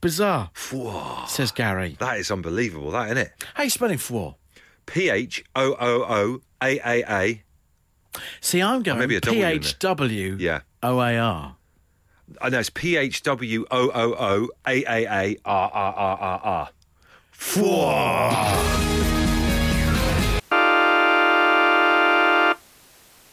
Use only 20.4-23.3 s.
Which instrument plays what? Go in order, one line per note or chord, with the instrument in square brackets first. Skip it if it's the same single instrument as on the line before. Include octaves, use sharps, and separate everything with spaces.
[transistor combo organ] D#4 F4 G4 A4 D5 F5